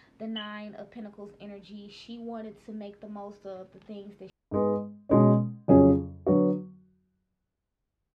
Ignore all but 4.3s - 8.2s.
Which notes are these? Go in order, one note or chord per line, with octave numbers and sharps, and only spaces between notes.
G#2 G#3 B3
B2 G#3 C#4
F2 C#3 F#3 C#4 G#4
D3 F#3 B3 F#4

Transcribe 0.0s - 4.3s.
the Nine of Pentacles energy, she wanted to make the most of the things that